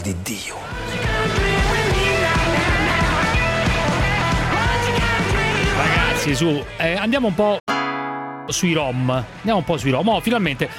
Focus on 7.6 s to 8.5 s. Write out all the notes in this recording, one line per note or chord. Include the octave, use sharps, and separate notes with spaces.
C#3 B3 E4 G#4 F5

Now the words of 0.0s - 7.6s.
di Dio. Ragazzi, su, eh, andiamo un po'